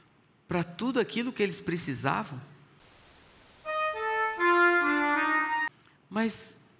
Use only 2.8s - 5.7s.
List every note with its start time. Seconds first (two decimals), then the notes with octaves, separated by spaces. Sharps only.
3.66 D#5
3.95 A4
4.39 F4
4.82 D4
5.15 D#4
5.48 A#5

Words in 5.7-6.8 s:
Mas